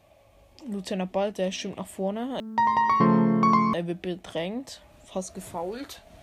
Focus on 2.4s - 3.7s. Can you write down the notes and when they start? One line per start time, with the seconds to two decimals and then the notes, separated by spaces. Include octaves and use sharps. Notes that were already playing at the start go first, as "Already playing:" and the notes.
Already playing: A3
2.58 A#5
2.67 C6
2.77 A#5
2.90 C#6
3.00 C#3 F3 A3 C6
3.43 C#6
3.53 C6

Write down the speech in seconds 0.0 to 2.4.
Luzerner Ball, der stimmt nach vorne.